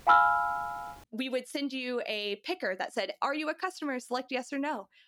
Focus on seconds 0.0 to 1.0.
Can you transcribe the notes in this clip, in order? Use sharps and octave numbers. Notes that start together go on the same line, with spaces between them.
F5 G#5 B5 E6 F6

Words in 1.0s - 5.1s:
we would send you a picker that said, Are you a customer? Select yes or no.